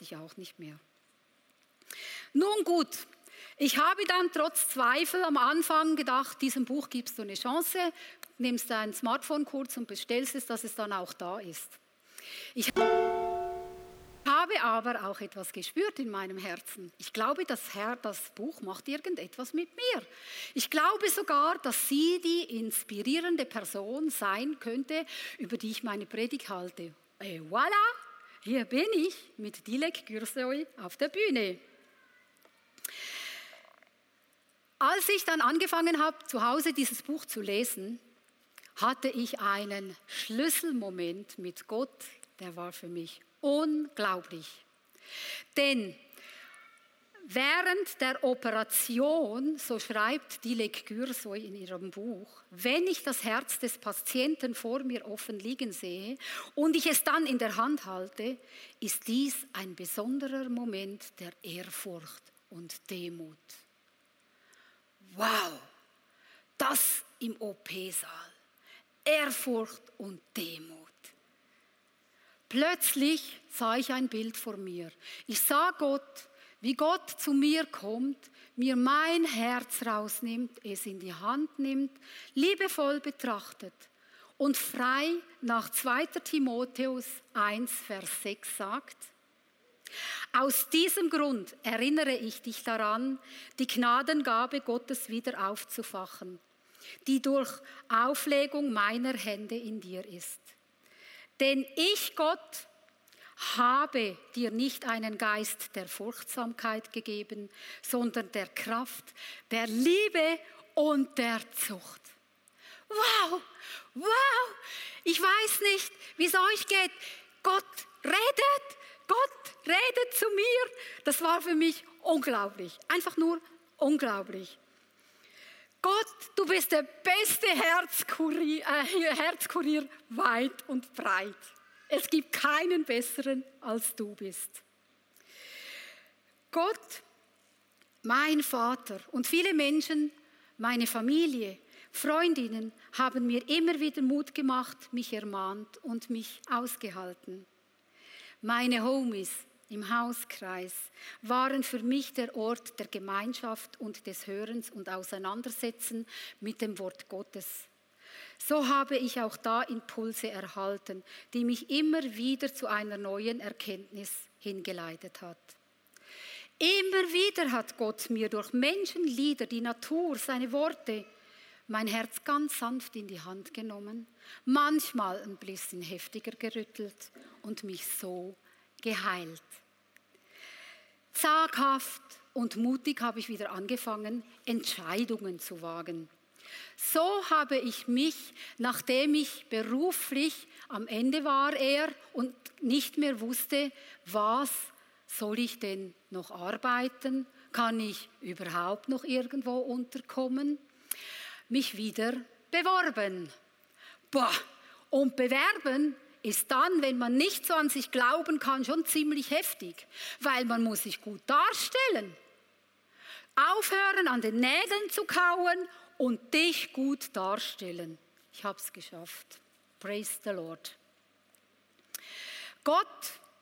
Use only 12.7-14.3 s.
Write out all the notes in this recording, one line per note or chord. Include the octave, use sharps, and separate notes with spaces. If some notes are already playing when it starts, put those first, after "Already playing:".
F#4 A4 F5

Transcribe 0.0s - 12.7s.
ich auch nicht mehr. Nun gut, ich habe dann trotz Zweifel am Anfang gedacht, diesem Buch gibst du eine Chance, nimmst dein Smartphone kurz und bestellst es, dass es dann auch da ist. Ich